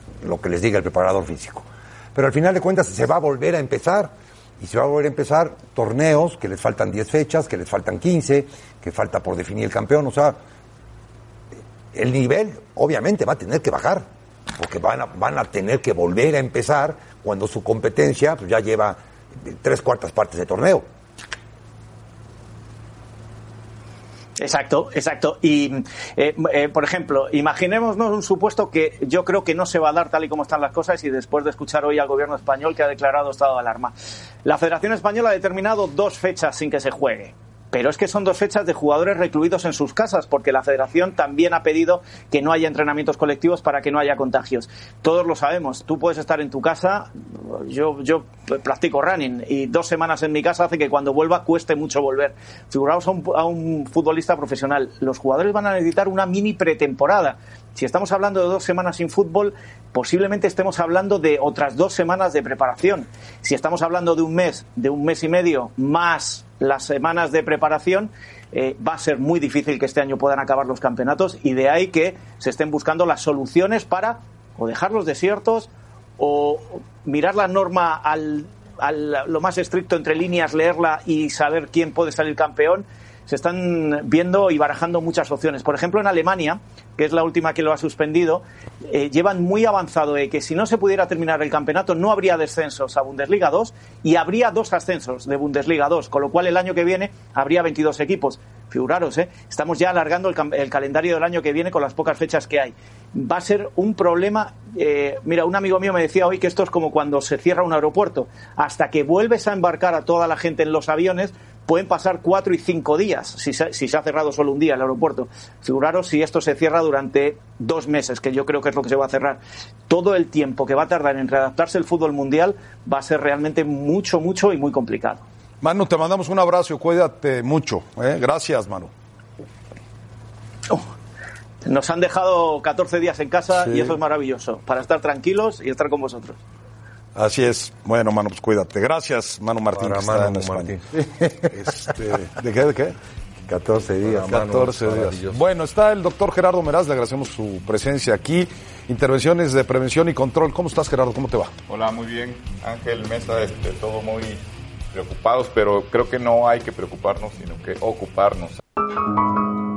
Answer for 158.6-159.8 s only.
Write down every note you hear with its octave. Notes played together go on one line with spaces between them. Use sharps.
G#3 D6 E6
C#6 D#6
G#2
B5 C#6
G#2 C#6 D#6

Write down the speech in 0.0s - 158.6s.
lo que les diga el preparador físico. Pero al final de cuentas se va a volver a empezar y se va a volver a empezar torneos que les faltan 10 fechas, que les faltan 15, que falta por definir el campeón, o sea, el nivel obviamente va a tener que bajar, porque van a, van a tener que volver a empezar cuando su competencia pues, ya lleva tres cuartas partes de torneo. Exacto, exacto. Y, eh, eh, por ejemplo, imaginémonos un supuesto que yo creo que no se va a dar tal y como están las cosas y después de escuchar hoy al gobierno español que ha declarado estado de alarma. La Federación Española ha determinado dos fechas sin que se juegue. Pero es que son dos fechas de jugadores recluidos en sus casas, porque la federación también ha pedido que no haya entrenamientos colectivos para que no haya contagios. Todos lo sabemos. Tú puedes estar en tu casa, yo, yo practico running y dos semanas en mi casa hace que cuando vuelva cueste mucho volver. Figuraos a un, a un futbolista profesional. Los jugadores van a necesitar una mini pretemporada. Si estamos hablando de dos semanas sin fútbol, posiblemente estemos hablando de otras dos semanas de preparación. Si estamos hablando de un mes, de un mes y medio, más las semanas de preparación, eh, va a ser muy difícil que este año puedan acabar los campeonatos y de ahí que se estén buscando las soluciones para o dejarlos desiertos o mirar la norma al, al, lo más estricto entre líneas, leerla y saber quién puede salir campeón se están viendo y barajando muchas opciones. Por ejemplo, en Alemania, que es la última que lo ha suspendido, eh, llevan muy avanzado de que si no se pudiera terminar el campeonato no habría descensos a Bundesliga 2 y habría dos ascensos de Bundesliga 2, con lo cual el año que viene habría 22 equipos. Figuraros, ¿eh? estamos ya alargando el, calendario del año que viene con las pocas fechas que hay. Va a ser un problema. Eh, mira, un amigo mío me decía hoy que esto es como cuando se cierra un aeropuerto. Hasta que vuelves a embarcar a toda la gente en los aviones, pueden pasar cuatro y cinco días si se, si se, ha cerrado solo un día el aeropuerto. Figuraros si esto se cierra durante dos meses, que yo creo que es lo que se va a cerrar. Todo el tiempo que va a tardar en readaptarse el fútbol mundial va a ser realmente mucho, mucho y muy complicado. Manu, te mandamos un abrazo cuídate mucho. ¿eh? Gracias, Manu. Oh, nos han dejado 14 días en casa sí. y eso es maravilloso, para estar tranquilos y estar con vosotros. Así es. Bueno, Manu, pues cuídate. Gracias, Manu Martín, Para que Manu está en Martín. España. Este, ¿De qué? ¿De qué? 14 días. Manu, 14 días. Bueno, está el doctor Gerardo Meraz, le agradecemos su presencia aquí. Intervenciones de prevención y control. ¿Cómo estás, Gerardo? ¿Cómo te va? Hola, muy bien. Ángel, Mesa, este, todo muy preocupados, pero creo que no hay que preocuparnos, sino que ocuparnos.